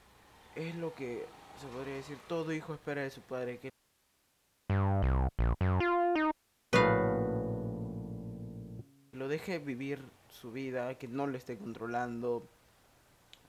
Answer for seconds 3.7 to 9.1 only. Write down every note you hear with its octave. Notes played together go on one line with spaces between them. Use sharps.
G2
C2
A#1
F#2
F4
D#4
A#1 A2 C#3 B3 F#4 B4 F5